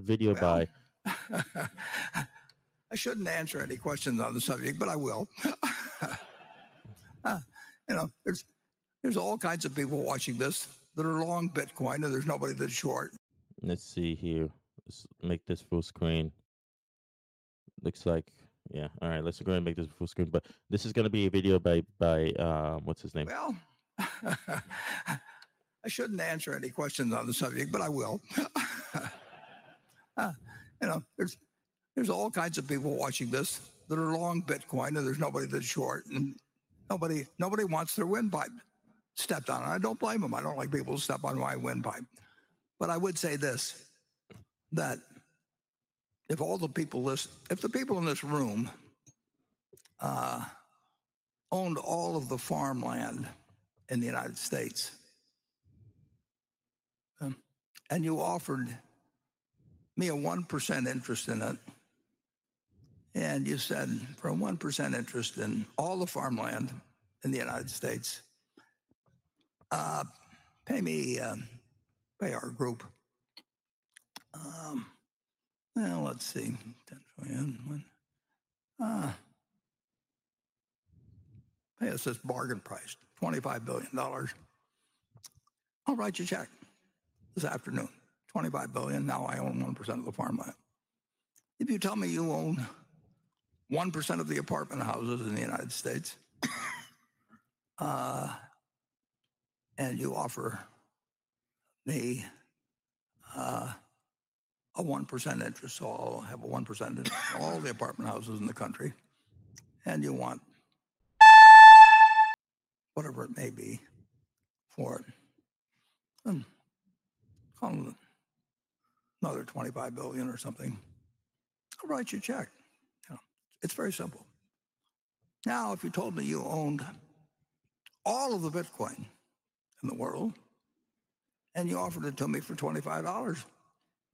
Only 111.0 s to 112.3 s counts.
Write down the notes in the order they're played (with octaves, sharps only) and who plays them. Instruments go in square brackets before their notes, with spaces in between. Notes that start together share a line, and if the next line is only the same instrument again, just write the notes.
[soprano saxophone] A5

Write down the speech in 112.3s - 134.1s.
whatever it may be for it. And call it another 25 billion or something. I'll write you a check. You know, it's very simple. Now, if you told me you owned all of the Bitcoin in the world and you offered it to me for $25,